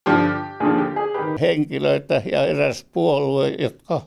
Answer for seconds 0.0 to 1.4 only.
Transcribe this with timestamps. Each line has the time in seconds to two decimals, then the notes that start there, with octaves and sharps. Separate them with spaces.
0.06 G2 D3 F3 G4
0.60 D#2 D3 F3 G#4
0.78 G4
0.96 G#4
1.14 D#3 G4 B4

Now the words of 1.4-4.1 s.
henkilöitä ja eräs puolue, jotka